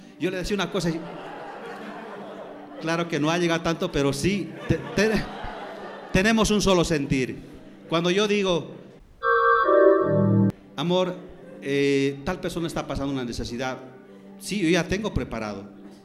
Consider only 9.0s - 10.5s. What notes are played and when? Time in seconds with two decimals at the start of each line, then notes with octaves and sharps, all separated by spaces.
9.23 A#4 C5 C#6 D6 E6 G6
9.64 E4 F#4 G4 C5 D5 D#5
10.02 A2 D#3 G3 D4